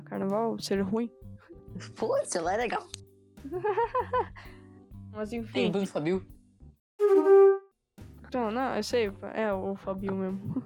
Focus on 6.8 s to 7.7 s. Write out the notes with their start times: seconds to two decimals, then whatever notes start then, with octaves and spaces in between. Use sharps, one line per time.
7.00 G#4
7.08 G4
7.16 D#4
7.24 G4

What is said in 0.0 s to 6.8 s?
Carnaval ser ruim. Putz, lá é legal. Mas Tem enfim. Bruno Fabio,